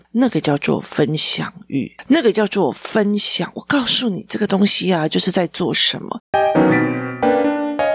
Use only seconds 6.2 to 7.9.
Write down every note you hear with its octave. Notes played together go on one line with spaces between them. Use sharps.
G4 D#5 G5 G#5
D#3 E3 F#3 B3 C#4 D#4
B2 C4 A6 B6 D7
A#3 C#4 D4 B4 D5 G5
D4
C#5 D#5 F5 G#5